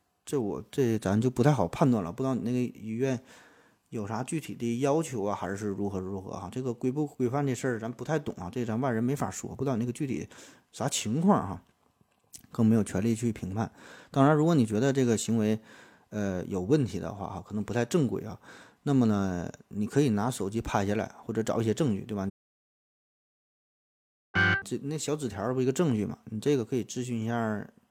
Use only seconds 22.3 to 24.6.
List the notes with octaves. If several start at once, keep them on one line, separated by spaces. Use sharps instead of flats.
G2 F3 G4 F#5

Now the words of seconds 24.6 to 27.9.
这那小纸条不一个证据嘛？你这个可以咨询一下